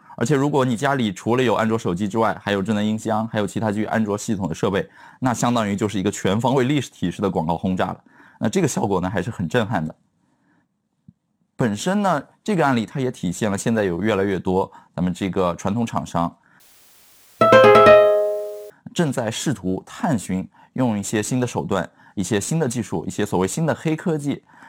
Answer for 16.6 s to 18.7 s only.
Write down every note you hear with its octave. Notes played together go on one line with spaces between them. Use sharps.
E5
C5
G#4
E5
D#5